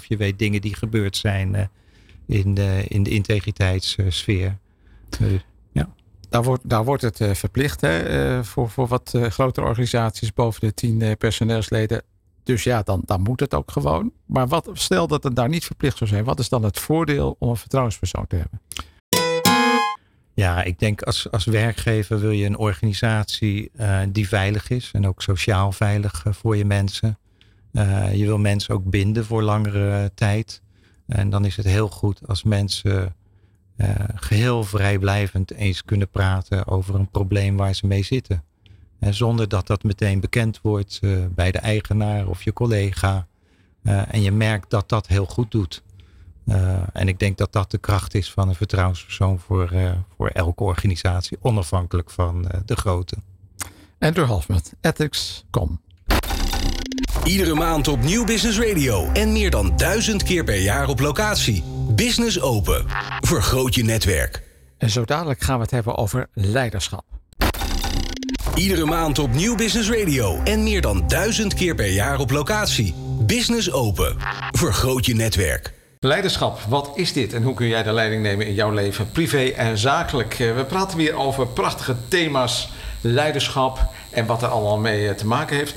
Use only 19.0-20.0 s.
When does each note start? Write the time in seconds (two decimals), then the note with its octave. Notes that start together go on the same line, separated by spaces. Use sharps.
19.13 E3 B4
19.45 A#3 B3 G#5 C6